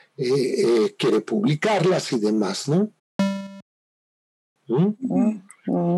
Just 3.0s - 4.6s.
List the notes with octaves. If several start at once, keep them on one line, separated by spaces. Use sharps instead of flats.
G3